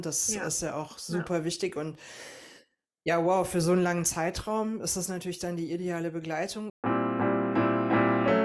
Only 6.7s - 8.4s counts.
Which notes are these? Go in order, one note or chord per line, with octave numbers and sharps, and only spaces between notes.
A#2 G3 C4 E4
A#2 G3 C4 E4
A#2 G3 C4 E4
A#2 G3 C4 E4
F#3 A3 C#4